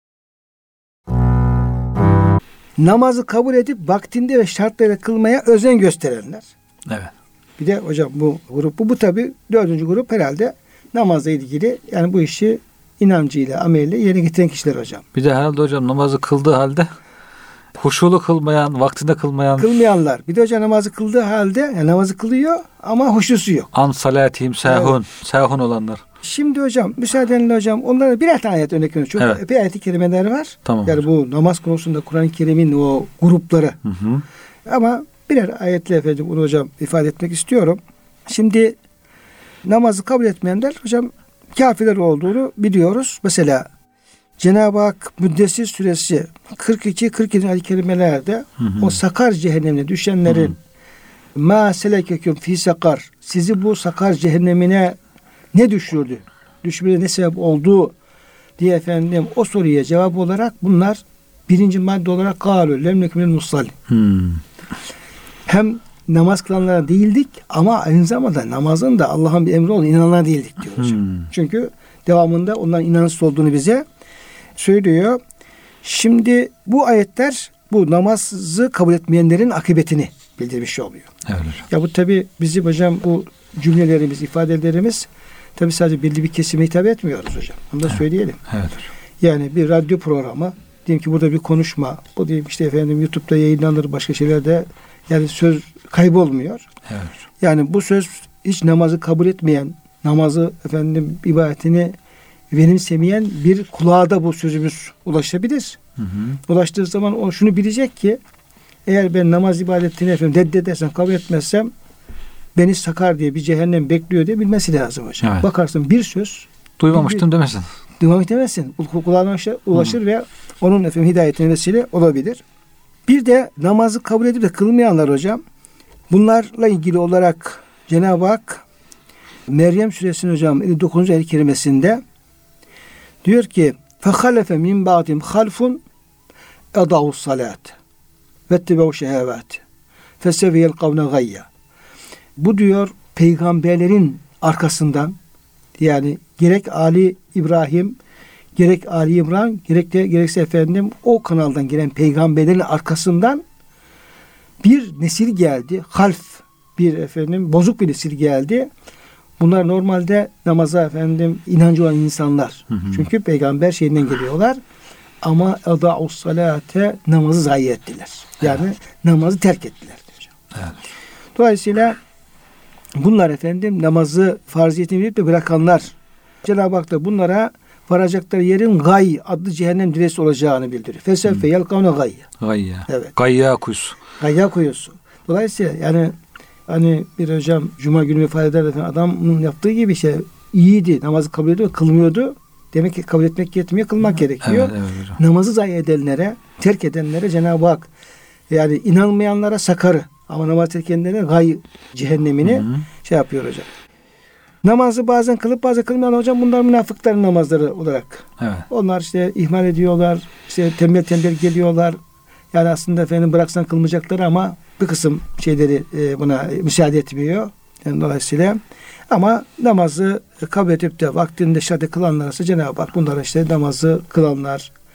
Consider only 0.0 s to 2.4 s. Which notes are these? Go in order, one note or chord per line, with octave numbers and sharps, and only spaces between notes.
B1
G2 E3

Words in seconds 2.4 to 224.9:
Namazı kabul edip vaktinde ve şartlarıyla kılmaya özen gösterenler. Evet. Bir de hocam bu grup bu, bu tabi dördüncü grup herhalde namazla ilgili yani bu işi inancıyla, ameliyle yerine getiren kişiler hocam. Bir de herhalde hocam namazı kıldığı halde huşulu kılmayan, vaktinde kılmayan, Kılmayanlar. Bir de hocam namazı kıldığı halde yani namazı kılıyor ama huşusu yok. an salatihim sehun, sehun olanlar. Şimdi hocam müsaadenle hocam onlara birer tane ayet örnek veriyorum. Çok Evet. epey ayet-i kerimeler var. Tamam Yani bu namaz konusunda Kur'an-ı Kerim'in o grupları. Hı hı. Ama birer ayetle efendim bunu hocam ifade etmek istiyorum. Şimdi namazı kabul etmeyenler hocam kafirler olduğunu biliyoruz. Mesela Cenab-ı Hak Müddessir suresi 42-47 ayet-i kerimelerde Hı hı. o sakar cehennemine düşenlerin ma selekeküm fi sakar sizi bu sakar cehennemine ne düşürdü? Düşmeye ne sebep oldu diye efendim o soruya cevap olarak bunlar birinci madde olarak galu lem nekmil musalli. Hı. Hem namaz kılanlara değildik ama aynı zamanda namazın da Allah'ın bir emri olduğunu inananlara değildik diyor hocam. Hmm. Çünkü devamında onların inançsız olduğunu bize söylüyor. Şimdi bu ayetler bu namazı kabul etmeyenlerin akıbetini bildirmiş oluyor. Evet. Ya bu tabi bizim hocam bu cümlelerimiz, ifadelerimiz tabi sadece belli bir kesime hitap etmiyoruz hocam. Onu da söyleyelim. Evet. Yani bir radyo programı, diyelim ki burada bir konuşma, bu diyeyim işte efendim YouTube'da yayınlanır, başka şeylerde yani söz kaybolmuyor. Evet. Yani bu söz hiç namazı kabul etmeyen, namazı efendim ibadetini benimsemeyen bir kulağa da bu sözümüz ulaşabilir. Hı hı. Ulaştığı zaman o şunu bilecek ki eğer ben namaz ibadetini efendim reddedersem, kabul etmezsem beni sakar diye bir cehennem bekliyor diye bilmesi lazım hocam. Evet. Bakarsın bir söz Duymamıştım demesin devam edemezsin. Kul- Kulağına ulaşır, ulaşır ve onun efendim hidayetine vesile olabilir. Bir de namazı kabul edip de kılmayanlar hocam bunlarla ilgili olarak Cenab-ı Hak Meryem suresinin hocam 59. ayet kerimesinde diyor ki فَخَلَفَ مِنْ بَعْدِمْ خَلْفٌ اَضَعُوا الصَّلَاةِ وَاتَّبَعُوا شَهَوَاتِ فَسَوِيَ الْقَوْنَ غَيَّ Bu diyor peygamberlerin arkasından yani gerek Ali İbrahim gerek Ali İmran gerek de gerekse efendim o kanaldan gelen peygamberlerin arkasından bir nesil geldi. Half bir efendim bozuk bir nesil geldi. Bunlar normalde namaza efendim inancı olan insanlar. hı. Çünkü peygamber şeyinden geliyorlar. Ama eda'us salate namazı zayi ettiler. Yani namazı terk ettiler. Evet. Dolayısıyla bunlar efendim namazı farziyetini bilip de bırakanlar Cenab-ı Hak da bunlara varacakları yerin gay adlı cehennem diresi olacağını bildiriyor. Feseffe yelkavne gay. Gayya. Evet. Gayya kuyusu. Gayya koyuyorsun. Dolayısıyla yani hani bir hocam cuma günü vefat eder efendim adamın yaptığı gibi şey iyiydi. Namazı kabul ediyor, kılmıyordu. Demek ki kabul etmek yetmiyor, kılmak gerekiyor. Evet, evet. Namazı zayi edenlere, terk edenlere Cenab-ı Hak yani inanmayanlara sakarı ama namaz terk edenlere gay cehennemini Hı hı. şey yapıyor hocam. Namazı bazen kılıp bazen kılmayan hocam bunlar münafıkların namazları olarak. Evet. Onlar işte ihmal ediyorlar, işte tembel tembel geliyorlar. Yani aslında efendim bıraksan kılmayacakları ama bir kısım şeyleri e, buna müsaade etmiyor. Yani dolayısıyla ama namazı kabul edip de vaktinde şahit kılanlar ise Cenab-ı Hak bunlara işte namazı kılanlar,